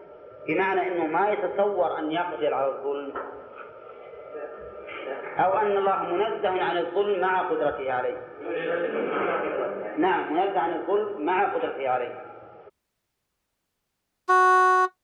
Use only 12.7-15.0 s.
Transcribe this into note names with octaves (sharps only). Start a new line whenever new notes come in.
F#4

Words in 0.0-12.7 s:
بمعنى إنه ما يتصور أن يقدر على الظلم أو أن الله منزه عن الظلم مع قدرته عليه. نعم منزه عن الظلم مع قدرته عليه.